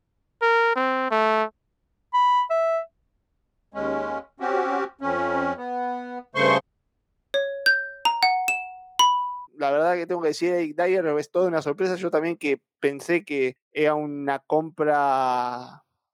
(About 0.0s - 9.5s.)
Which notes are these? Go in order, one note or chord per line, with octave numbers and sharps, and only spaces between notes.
A#4
C4
A3
B5
E5
D#2 G#3 C#4
C4 C#4 F#4 G4
F2 C#4
B3
G2 C#3 A3 C5 C6 C#6
C#5
G6
A#5
F#5
E7
B5